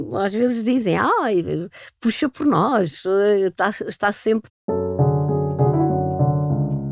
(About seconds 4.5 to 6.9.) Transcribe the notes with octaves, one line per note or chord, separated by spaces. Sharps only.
F#2 A4
D3 G#4
F#2 G#4
D3 G#4
F#4
E4
F#4
F#2
D3
C#2